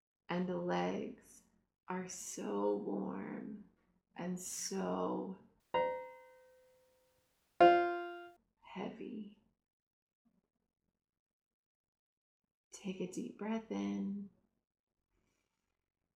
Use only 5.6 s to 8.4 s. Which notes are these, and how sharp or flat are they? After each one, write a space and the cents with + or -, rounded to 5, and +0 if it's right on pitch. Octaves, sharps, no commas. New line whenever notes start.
C5 -40 A#5 +5
F4 -5 C5 +0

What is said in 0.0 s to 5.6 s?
and legs are so warm and so